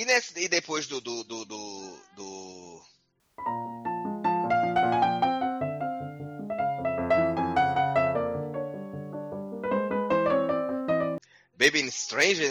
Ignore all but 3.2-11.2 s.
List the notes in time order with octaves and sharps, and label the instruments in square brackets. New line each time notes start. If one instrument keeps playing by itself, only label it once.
[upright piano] B5
A#2 A#5
A#2
F3 A5
G#3
F3 A5
A#2
F5
F3
F#5
A#2
G#5
F3 G5
C4 G5
C4 F#5
D3 E5
C4 F5
D3
D3
G#3
E5
C#3 F5
F2
E5
F2
E5
E3
F2 G#5
C#3 F#5
C#3 F#5
F2 E5
A#3 D5
D3
D4 C#5
G3
D3
D4
G3
A#3
B4
G#3 C5
G#3 B4
E3 C5
D5
C4 C#5
C4 D5
C4
E3 D#5
D5